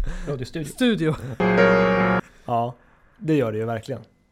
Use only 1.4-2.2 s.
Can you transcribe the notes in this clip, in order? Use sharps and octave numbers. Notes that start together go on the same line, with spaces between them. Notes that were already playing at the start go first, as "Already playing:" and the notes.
Already playing: C2 A#2 F#3 G#4 C5
C2 A#4 C#5
A#2 F#3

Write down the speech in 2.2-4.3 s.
Ja, det gör det ju verkligen.